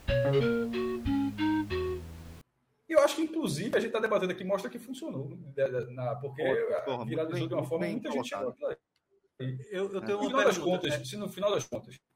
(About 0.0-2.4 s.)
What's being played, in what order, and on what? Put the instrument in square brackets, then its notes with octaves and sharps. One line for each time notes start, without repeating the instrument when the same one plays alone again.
[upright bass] B2 [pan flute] C#5
[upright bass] C#3
[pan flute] G#4
[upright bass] A#2 [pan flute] A#4
[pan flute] F#4
[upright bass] G#2 [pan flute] C#4
[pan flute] D#4
[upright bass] E2 [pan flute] F#4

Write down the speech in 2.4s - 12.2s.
E eu acho que, inclusive, a gente está debatendo aqui, mostra que funcionou. né, na- porque Porra, porra, viralizou de uma bem- forma bem muita gente colocado. chegou. Eu, eu tenho No uma final das pergunta. contas, né? se no final das contas,